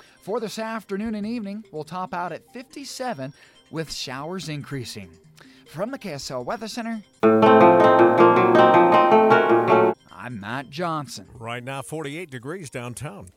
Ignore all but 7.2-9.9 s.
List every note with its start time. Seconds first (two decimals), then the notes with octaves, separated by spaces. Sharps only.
7.23 A2
7.42 A3 C4
7.60 F3
7.80 C4 D#4
7.99 A#2
8.18 F3 A#3
8.36 F#3
8.55 C4 D#4
8.74 F3
8.92 C4 D#4
9.11 A3
9.30 C#4 F#4 A#4
9.49 A#2
9.68 F#3 A3 C#4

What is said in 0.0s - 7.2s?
For this afternoon and evening, we'll top out at 57 with showers increasing. From the KSL Weather Center,